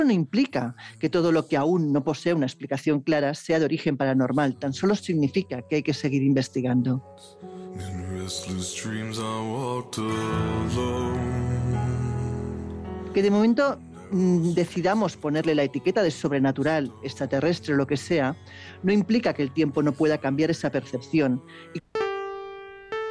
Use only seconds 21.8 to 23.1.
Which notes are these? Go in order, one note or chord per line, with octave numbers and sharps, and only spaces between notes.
A4
G4
A4